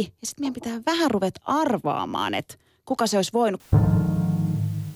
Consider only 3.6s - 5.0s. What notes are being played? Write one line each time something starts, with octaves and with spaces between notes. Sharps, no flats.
G#2 D3 D#3 F3